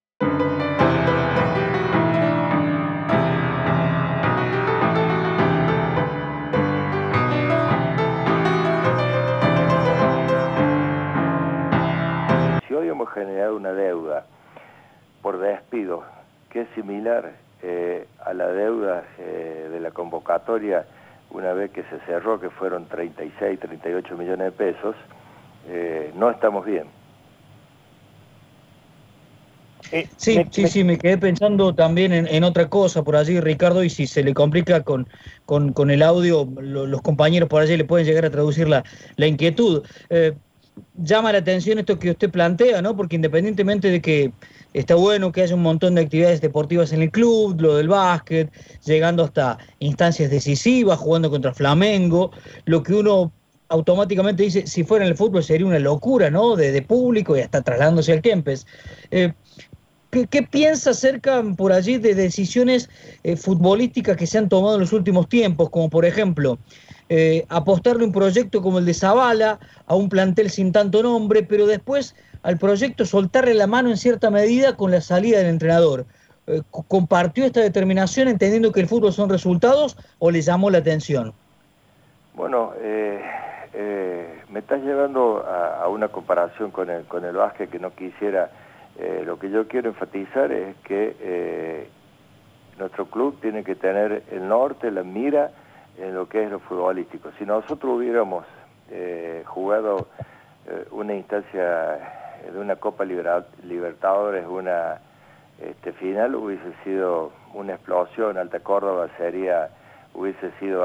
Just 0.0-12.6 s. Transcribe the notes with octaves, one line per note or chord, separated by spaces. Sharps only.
F#1 F#2 D3 B4
B4
D5
E1 E2 C3 E3 C5
B4
B1 A2 E3 B4
G4
F#4
B1 A2 E3 E4
E4
D4
A1 G2 D3
E1 E2 C3 E4
F#1 E2 C3 E3
B1 B2
F#4
G4
A4
A1 A2 E3 G4
A4
F#4
F#4
E1 D2 C3 E3 G4
A4
D2 D3 B4
G1 G2 D3 B4
G4
B1 B2
D4
E4
D2 C3 E3
A4
A1 A2 E3 G4
F#4
E4
B1 B2 C5
D5
C5
C5
E1 D2 C3 E3 D5
C5
C5
B4
C2 C3 E3 C5
C5
G1 G2 D3 C5
F#1 F#2 E3
C2 C3 E3
E1 E2 C3 E3 C5